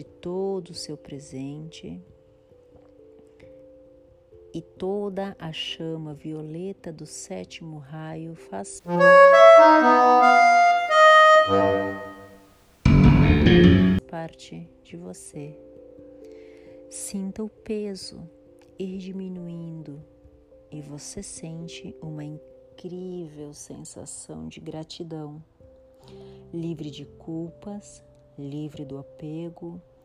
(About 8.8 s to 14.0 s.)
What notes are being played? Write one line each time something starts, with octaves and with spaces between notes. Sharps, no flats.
F3
C#5
E5
D#4
B3
F5
D#5
G2
F#1
F#1
D2
G#2 F3
F#2